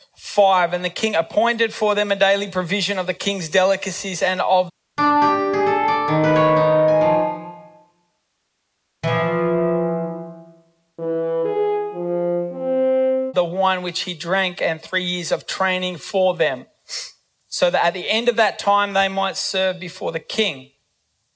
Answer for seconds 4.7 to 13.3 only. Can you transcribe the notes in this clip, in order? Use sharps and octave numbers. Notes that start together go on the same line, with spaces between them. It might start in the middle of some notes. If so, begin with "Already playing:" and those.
D4
G4
G#4
A4
D5
D#3
B4
C#5
D#4
G#5
F3
E3 F3
E3
G#4
F3
C4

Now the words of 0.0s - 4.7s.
5. And the king appointed for them a daily provision of the king's delicacies and of